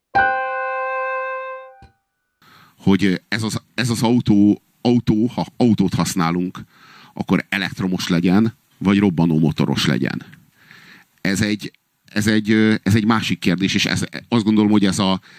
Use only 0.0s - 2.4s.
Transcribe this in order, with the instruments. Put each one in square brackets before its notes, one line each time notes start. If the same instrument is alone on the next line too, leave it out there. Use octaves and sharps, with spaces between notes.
[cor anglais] C5 [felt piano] G5 F#6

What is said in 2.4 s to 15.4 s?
hogy ez az, ez az autó, autó, ha autót használunk, akkor elektromos legyen, vagy robbanó motoros legyen. Ez egy, ez egy, ez egy másik kérdés, és ez, azt gondolom, hogy ez a,